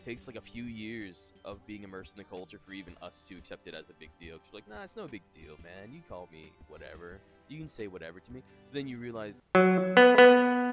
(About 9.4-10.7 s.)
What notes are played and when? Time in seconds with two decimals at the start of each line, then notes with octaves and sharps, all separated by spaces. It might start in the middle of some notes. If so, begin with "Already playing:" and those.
9.55 F#3
9.97 B3
10.18 B3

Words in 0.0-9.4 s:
takes like a few years of being immersed in the culture for even us to accept it as a big deal. Because like, nah, it's no big deal, man. You call me whatever. You can say whatever to me. Then you realize